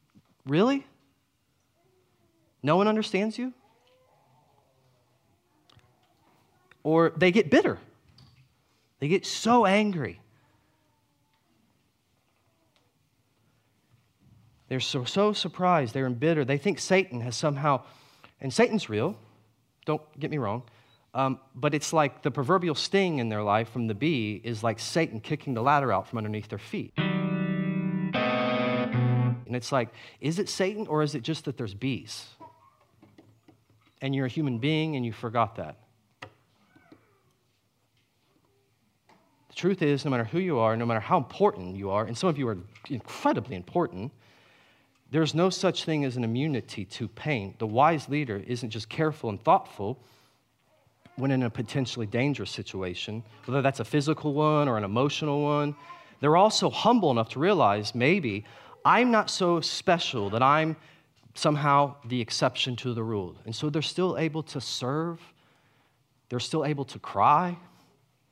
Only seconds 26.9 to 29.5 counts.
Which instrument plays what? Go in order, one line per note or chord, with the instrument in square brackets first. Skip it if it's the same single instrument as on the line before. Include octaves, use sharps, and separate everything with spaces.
[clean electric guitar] D#3 F#3 G3
[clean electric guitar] A3 C4 [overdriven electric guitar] B3 D#5
[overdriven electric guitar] B2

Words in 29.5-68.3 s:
And it's like, is it Satan or is it just that there's bees? And you're a human being and you forgot that. The truth is, no matter who you are, no matter how important you are, and some of you are incredibly important, there's no such thing as an immunity to pain. The wise leader isn't just careful and thoughtful when in a potentially dangerous situation, whether that's a physical one or an emotional one. They're also humble enough to realize maybe I'm not so special that I'm somehow the exception to the rule. And so they're still able to serve, they're still able to cry